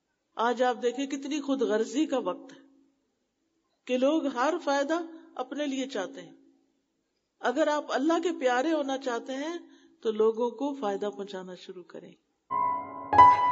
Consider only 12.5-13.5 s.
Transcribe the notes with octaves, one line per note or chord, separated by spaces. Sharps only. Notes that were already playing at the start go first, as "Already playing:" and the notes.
Already playing: B5 C6
G#5
B5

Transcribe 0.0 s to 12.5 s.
آج آپ دیکھیں کتنی خود غرضی کا وقت ہے کہ لوگ ہر فائدہ اپنے لیے چاہتے ہیں۔ اگر آپ اللہ کے پیارے ہونا چاہتے ہیں تو لوگوں کو فائدہ پہنچانا شروع کریں۔